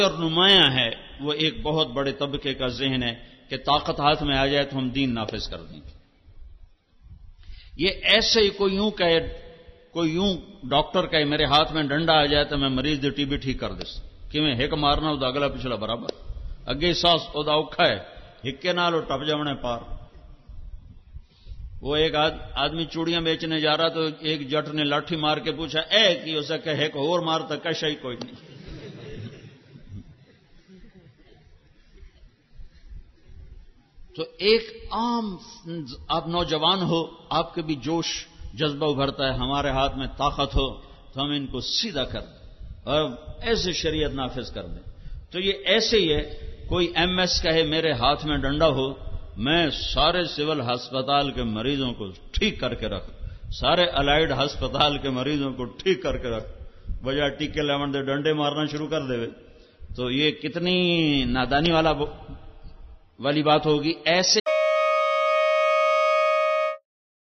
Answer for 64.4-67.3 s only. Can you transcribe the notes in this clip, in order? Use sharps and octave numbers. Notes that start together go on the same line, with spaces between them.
C#5 D#5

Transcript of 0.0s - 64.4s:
اور نمایاں ہے، وہ ایک بہت بڑے طبقے کا ذہن ہے۔ کہ طاقت ہاتھ میں آ جائے تو ہم دین نافذ کر دیں گے۔ یہ ایسے ہی کوئی یوں کہے، کوئی یوں ڈاکٹر کہے، میرے ہاتھ میں ڈنڈا آ جائے تو میں مریض دی ٹی بی ٹھیک کر دس۔ کہ میں ہک مارنا وہ اگلا پچھلا برابر۔ اگے ساس وہ اوکھا ہے، ہکے نال اور ٹپ جانے پار۔ وہ ایک آدمی چوڑیاں بیچنے جا رہا تو ایک جٹ نے لاٹھی مار کے پوچھا، اے کی اسے کہ اور مار تو کشا ہی کوئی نہیں۔ تو ایک عام آپ نوجوان ہو، آپ کے بھی جوش جذبہ ابھرتا ہے، ہمارے ہاتھ میں طاقت ہو، تو ہم ان کو سیدھا کر دیں اور ایسے شریعت نافذ کر دیں۔ تو یہ ایسے ہی ہے، کوئی ایم ایس کہے، میرے ہاتھ میں ڈنڈا ہو، میں سارے سول ہسپتال کے مریضوں کو ٹھیک کر کے رکھ، سارے الائڈ ہسپتال کے مریضوں کو ٹھیک کر کے رکھ بجا ٹیکے لیون دے، ڈنڈے مارنا شروع کر دے۔ تو یہ کتنی نادانی والا والی بات ہوگی۔ ایسے